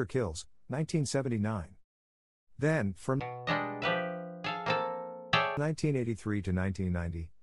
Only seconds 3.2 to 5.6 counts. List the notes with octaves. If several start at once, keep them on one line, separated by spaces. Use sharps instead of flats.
B2
G3 G#3 D4 D#5
F3 G4 B4 E5
G#4 A4 F5
A#3 C4 A4
G#4 A4 C#5 D5 E5 G5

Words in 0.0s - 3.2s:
Kills, 1979. Then, from